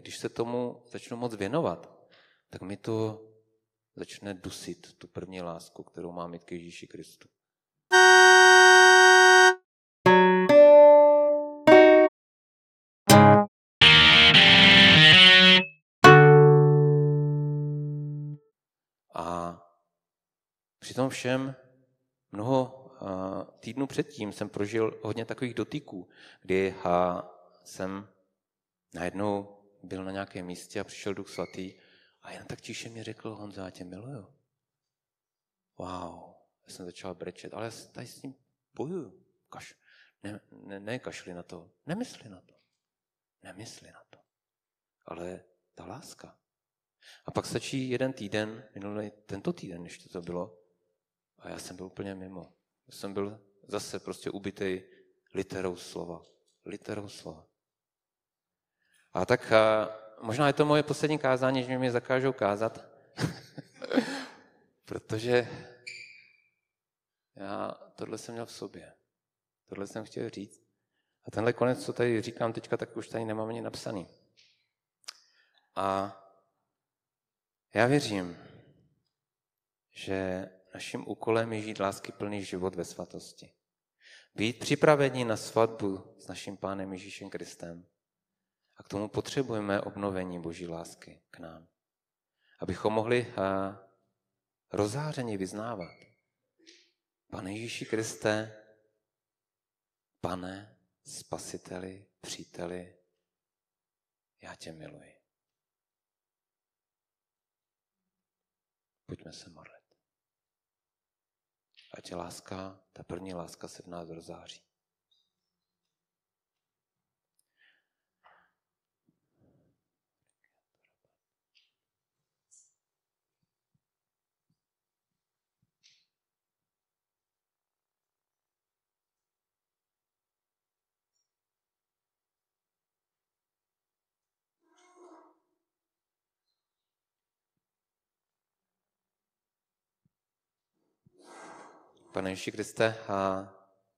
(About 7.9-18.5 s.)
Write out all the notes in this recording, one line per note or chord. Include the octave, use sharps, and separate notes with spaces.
F#4 A#5 G6
F#3
D4
D#4 F#4
G#2 C#3 G#3
D#3 A#3
F2 G3
D#3
F#3
D3 F#4 A4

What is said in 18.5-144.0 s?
A při tom všem mnoho týdnů předtím jsem prožil hodně takových dotyků, kdy jsem najednou byl na nějakém místě a přišel Duch Svatý a jen tak tiše mi řekl, Honza, já tě miluju. Wow, já jsem začal brečet, ale já tady s tím bojuju. Kaš, ne, ne, ne kašli na to, nemysli na to. Nemysli na to. Ale ta láska. A pak stačí jeden týden, minulý tento týden, ještě to bylo, a já jsem byl úplně mimo. Jsem byl zase prostě ubitý literou slova. Literou slova. A tak a možná je to moje poslední kázání, že mě zakážou kázat, protože já tohle jsem měl v sobě. Tohle jsem chtěl říct. A tenhle konec, co tady říkám teďka, tak už tady nemám ani napsaný. A já věřím, že naším úkolem je žít lásky plný život ve svatosti. Být připraveni na svatbu s naším Pánem Ježíšem Kristem. A k tomu potřebujeme obnovení Boží lásky k nám. Abychom mohli rozářeně vyznávat. Pane Ježíši Kriste, pane, spasiteli, příteli, já tě miluji. Pojďme se modlit. Ať láska, ta první láska se v nás rozáří. Pane Ježíši Kriste, a